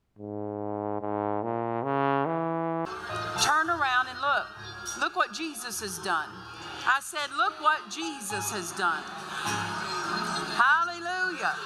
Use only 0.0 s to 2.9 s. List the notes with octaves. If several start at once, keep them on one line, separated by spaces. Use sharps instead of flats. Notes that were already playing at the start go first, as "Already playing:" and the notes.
G#2
G#2
A#2
C#3
E3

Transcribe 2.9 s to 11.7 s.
Turn around and look. Look what Jesus has done. I said, look what Jesus has done. Hallelujah.